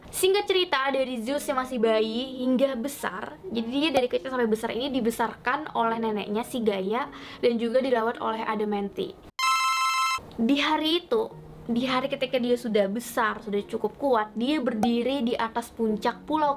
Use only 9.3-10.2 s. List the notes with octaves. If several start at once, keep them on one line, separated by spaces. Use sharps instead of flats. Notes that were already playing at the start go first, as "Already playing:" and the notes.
C6 E6